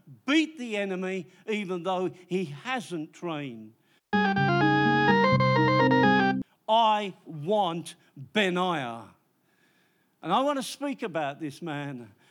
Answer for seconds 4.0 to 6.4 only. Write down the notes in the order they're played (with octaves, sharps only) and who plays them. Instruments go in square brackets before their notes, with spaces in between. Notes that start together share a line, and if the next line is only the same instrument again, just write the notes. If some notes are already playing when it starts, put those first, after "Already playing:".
[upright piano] G3 [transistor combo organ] G#4
[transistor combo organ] G4
[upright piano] C#3 [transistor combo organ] G4
[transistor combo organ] F4
[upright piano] D#4 [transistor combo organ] G#4
[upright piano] A#3
[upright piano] G3 [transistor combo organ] A#4
[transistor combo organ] C5
[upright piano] C3
[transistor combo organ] C5
[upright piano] D#4 [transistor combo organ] A#4
[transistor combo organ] C5
[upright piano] C4 [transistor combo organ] A#4
[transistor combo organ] A#4
[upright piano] G3 [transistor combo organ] G#4
[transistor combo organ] G4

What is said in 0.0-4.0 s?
beat the enemy, even though he hasn't trained.